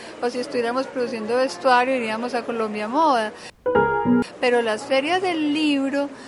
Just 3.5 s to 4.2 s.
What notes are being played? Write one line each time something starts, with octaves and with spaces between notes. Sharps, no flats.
B4
C#2 G#4 A#4
B2 F#3 B3